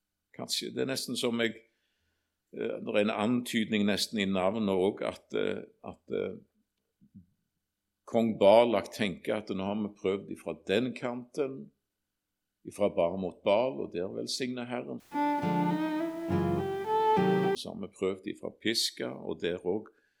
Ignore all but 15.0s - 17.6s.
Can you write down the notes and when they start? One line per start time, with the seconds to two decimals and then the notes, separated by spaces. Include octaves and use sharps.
15.13 D4
15.41 D3 F3 G#3 D4
15.70 D#4
15.99 E4
16.28 F#2 C#3 E3 G#3 F4
16.58 G4
16.87 A4
17.16 C3 D#3 F#3 A3 G4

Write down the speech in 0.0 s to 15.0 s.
Kanskje Det er nesten som jeg eh, Det er en antydning nesten i navnet òg at, eh, at kong Balak tenker at nå har vi prøvd ifra den kanten, ifra bar mot bal, og der velsigner Herren.